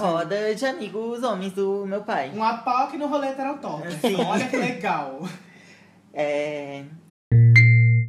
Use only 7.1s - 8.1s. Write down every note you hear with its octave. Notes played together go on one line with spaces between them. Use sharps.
A#2
C7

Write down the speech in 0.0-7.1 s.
roda de amigos homens do meu pai. Um apau que no roleta era o top. Sim. Olha que legal. É,